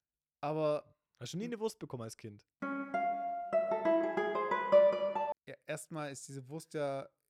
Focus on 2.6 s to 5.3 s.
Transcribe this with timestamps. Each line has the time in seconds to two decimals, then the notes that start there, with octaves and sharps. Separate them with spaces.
2.62 C#4
2.94 F5
3.53 E5
3.71 A4
3.85 E4
4.03 G#4
4.17 G#4
4.35 C5
4.51 B4
4.72 D5
4.92 D5
5.15 A5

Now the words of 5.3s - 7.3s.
ja, erstmal ist diese Wurst ja